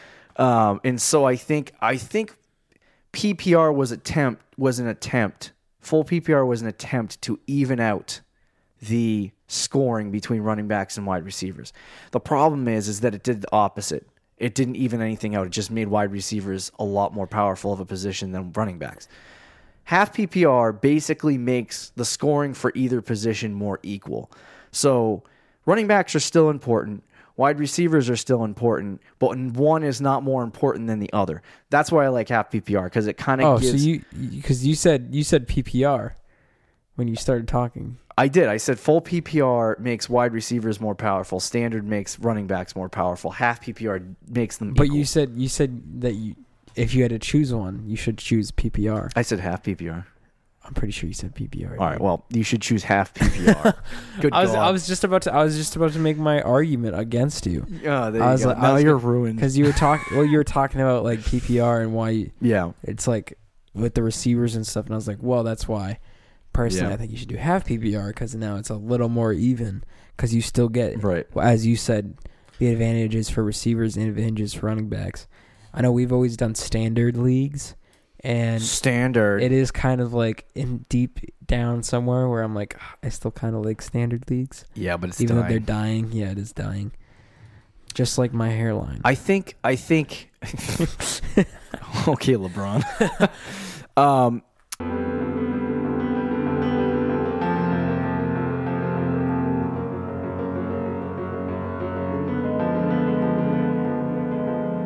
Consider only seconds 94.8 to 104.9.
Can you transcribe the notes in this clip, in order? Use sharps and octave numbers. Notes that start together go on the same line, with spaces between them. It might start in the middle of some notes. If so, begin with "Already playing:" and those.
Already playing: F2 B3
G3
D3
F2
B3
G3
D3
F2
B3
G3
D3
F2
B3
G3
D3
F2
A#3
F3
C3
F2
A#3
F3
C3
F2
A#3
F3
C3
F2
A#3
F3
C3
F#2
A#3
F#3
C#3
F#2
A#3
F#3
C#3
F#2
A#3
F#3
C#3
F#2
A#3
F#3
C#3
D3
B3
G#3
F3
D3
B3
G#3
F3
D3
B3
G#3
F3
D3
B3
G#3
F3